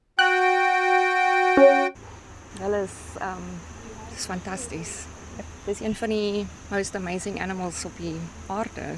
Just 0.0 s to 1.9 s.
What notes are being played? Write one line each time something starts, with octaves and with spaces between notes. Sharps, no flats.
F#4 G5 F#6
C#4